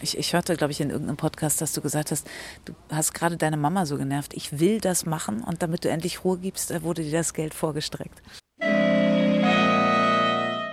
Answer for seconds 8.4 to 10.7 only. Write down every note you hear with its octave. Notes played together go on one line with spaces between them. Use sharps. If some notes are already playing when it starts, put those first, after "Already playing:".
F3 G#3 C4 D4 E5
A#2 D#5 E5 F#5